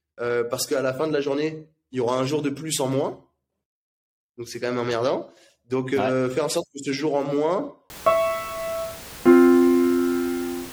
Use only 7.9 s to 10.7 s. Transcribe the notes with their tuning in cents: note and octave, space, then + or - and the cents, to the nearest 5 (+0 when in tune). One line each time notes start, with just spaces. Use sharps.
E5 +0 C#6 +0
C4 +0 F4 +0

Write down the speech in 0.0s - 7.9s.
euh, parce qu'à la fin de la journée, il y aura un jour de plus en moins. Donc c'est quand même emmerdant. Donc euh, faire en sorte que ce jour en moins